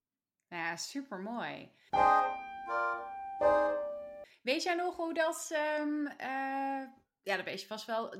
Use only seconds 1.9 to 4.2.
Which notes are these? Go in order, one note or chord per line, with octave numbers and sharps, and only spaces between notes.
D4 G#4 C5 D#5 G5
F4 A#4 D5
D#4 G#4 C5 D5